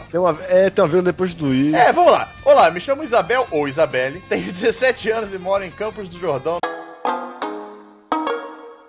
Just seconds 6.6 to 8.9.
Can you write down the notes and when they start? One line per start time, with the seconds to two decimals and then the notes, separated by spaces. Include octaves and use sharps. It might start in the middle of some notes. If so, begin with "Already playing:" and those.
6.63 E3 G#4 G#5
7.05 F3 B3 G#5
7.42 G#3 D#4
8.12 D#4
8.27 A#4 C#5